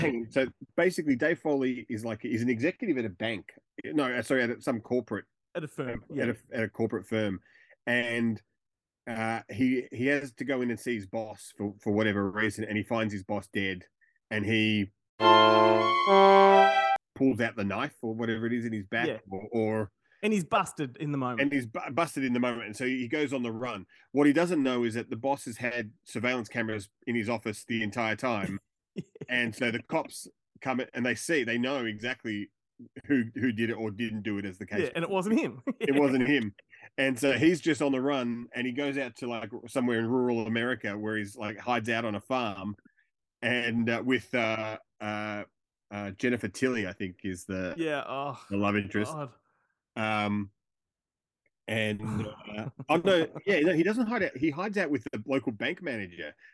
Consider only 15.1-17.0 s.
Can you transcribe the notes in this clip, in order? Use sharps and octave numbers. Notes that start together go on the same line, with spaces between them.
A2 F4 A5 C6
C6 C#6
G3
E5 G5